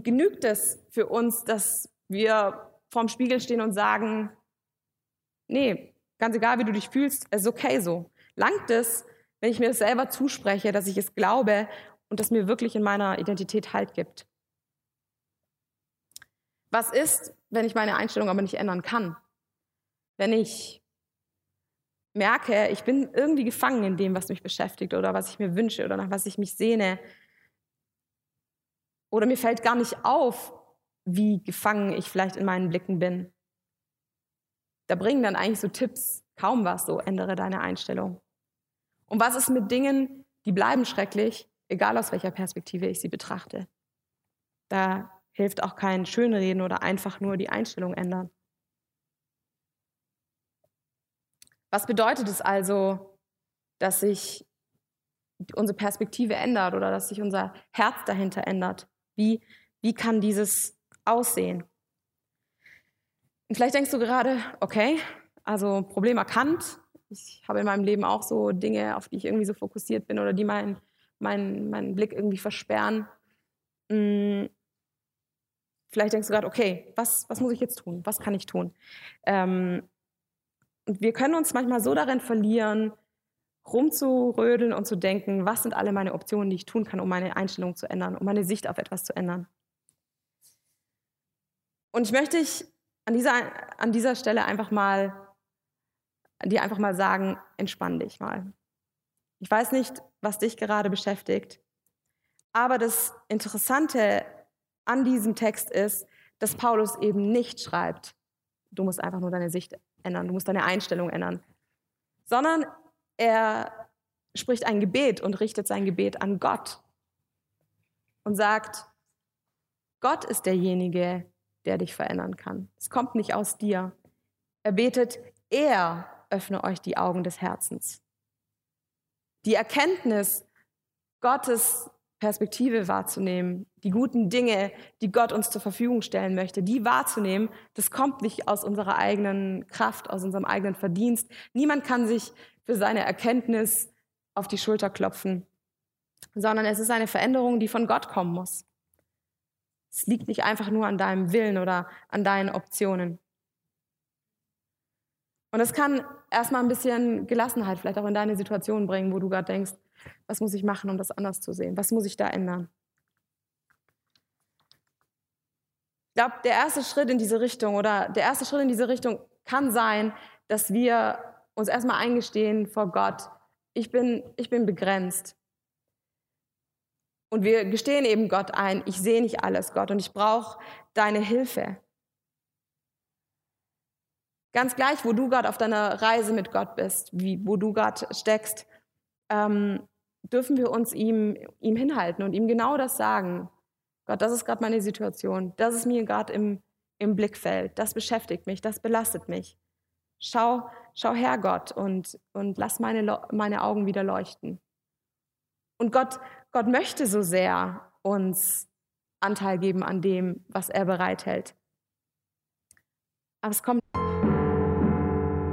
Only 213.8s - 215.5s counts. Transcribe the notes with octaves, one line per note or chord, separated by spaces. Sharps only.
F1 C6
D#2 D3 G3
F1
D#2 D3 G3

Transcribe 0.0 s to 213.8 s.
genügt es für uns, dass wir vorm Spiegel stehen und sagen, nee, ganz egal, wie du dich fühlst, es ist okay so. Langt es, wenn ich mir das selber zuspreche, dass ich es glaube und das mir wirklich in meiner Identität Halt gibt. Was ist, wenn ich meine Einstellung aber nicht ändern kann? Wenn ich merke, ich bin irgendwie gefangen in dem, was mich beschäftigt oder was ich mir wünsche oder nach was ich mich sehne. Oder mir fällt gar nicht auf, wie gefangen ich vielleicht in meinen Blicken bin. Da bringen dann eigentlich so Tipps kaum was, so ändere deine Einstellung. Und was ist mit Dingen, die bleiben schrecklich, egal aus welcher Perspektive ich sie betrachte. Da hilft auch kein Schönreden oder einfach nur die Einstellung ändern. Was bedeutet es also, dass sich unsere Perspektive ändert oder dass sich unser Herz dahinter ändert? Wie, wie kann dieses aussehen? Und vielleicht denkst du gerade, okay, also Problem erkannt. Ich habe in meinem Leben auch so Dinge, auf die ich irgendwie so fokussiert bin oder die mein meinen, meinen Blick irgendwie versperren. Hm, vielleicht denkst du gerade, okay, was, was muss ich jetzt tun? Was kann ich tun? Ähm, wir können uns manchmal so darin verlieren, rumzurödeln und zu denken, was sind alle meine Optionen, die ich tun kann, um meine Einstellung zu ändern, um meine Sicht auf etwas zu ändern. Und ich möchte dich an dieser, an dieser Stelle einfach mal, dir einfach mal sagen, entspann dich mal. Ich weiß nicht, was dich gerade beschäftigt. Aber das Interessante an diesem Text ist, dass Paulus eben nicht schreibt, du musst einfach nur deine Sicht ändern, du musst deine Einstellung ändern, sondern er spricht ein Gebet und richtet sein Gebet an Gott und sagt, Gott ist derjenige, der dich verändern kann. Es kommt nicht aus dir. Er betet, er öffne euch die Augen des Herzens die Erkenntnis, Gottes Perspektive wahrzunehmen, die guten Dinge, die Gott uns zur Verfügung stellen möchte, die wahrzunehmen, das kommt nicht aus unserer eigenen Kraft, aus unserem eigenen Verdienst. Niemand kann sich für seine Erkenntnis auf die Schulter klopfen, sondern es ist eine Veränderung, die von Gott kommen muss. Es liegt nicht einfach nur an deinem Willen oder an deinen Optionen. Und das kann erstmal ein bisschen Gelassenheit vielleicht auch in deine Situation bringen, wo du gerade denkst, was muss ich machen, um das anders zu sehen? Was muss ich da ändern? Ich glaube, der erste Schritt in diese Richtung oder der erste Schritt in diese Richtung kann sein, dass wir uns erstmal eingestehen vor Gott, ich bin, ich bin begrenzt. Und wir gestehen eben Gott ein, ich sehe nicht alles, Gott, und ich brauche deine Hilfe. Ganz gleich, wo du gerade auf deiner Reise mit Gott bist, wie, wo du gerade steckst, ähm, dürfen wir uns ihm, ihm hinhalten und ihm genau das sagen. Gott, das ist gerade meine Situation. Das ist mir gerade im, im Blickfeld. Das beschäftigt mich. Das belastet mich. Schau, schau her, Gott, und, und lass meine, meine Augen wieder leuchten. Und Gott, Gott möchte so sehr uns Anteil geben an dem, was er bereithält. Aber es kommt